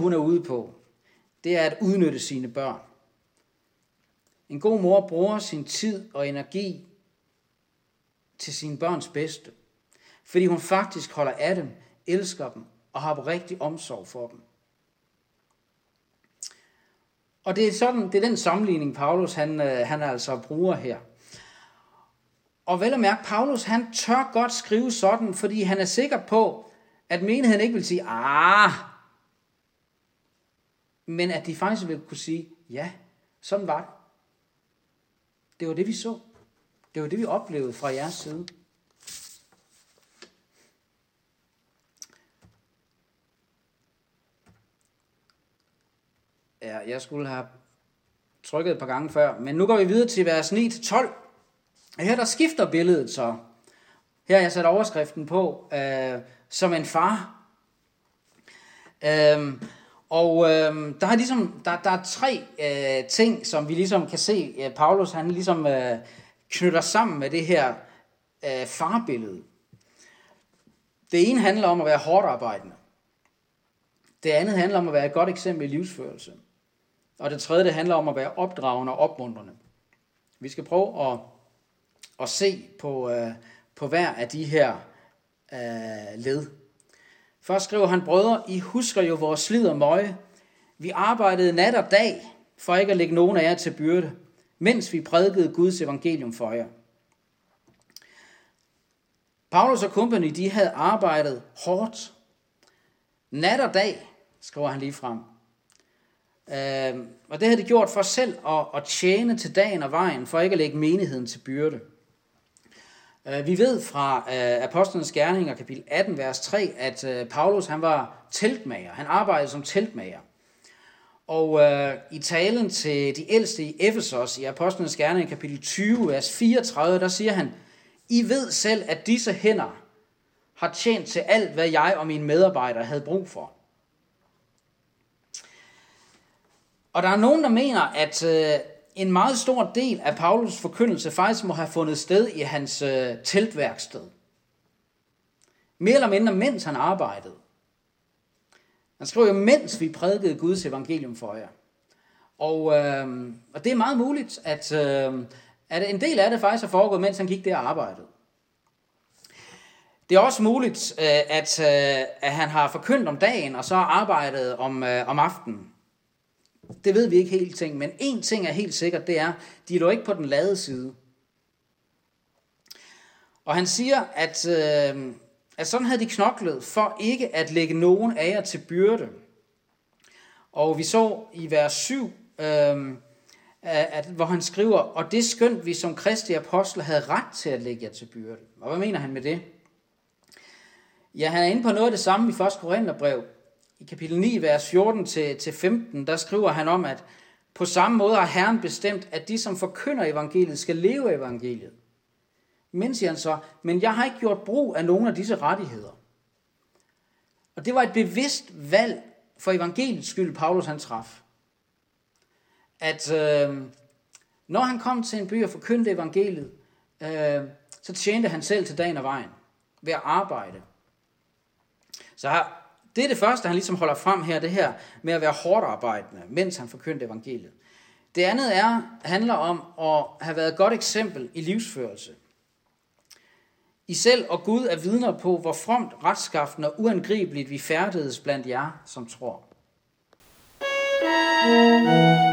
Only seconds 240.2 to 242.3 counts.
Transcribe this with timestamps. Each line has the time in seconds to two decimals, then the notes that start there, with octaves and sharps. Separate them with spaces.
240.63 C#5
241.04 E4 A#5
241.44 A#3
241.86 E3 F#5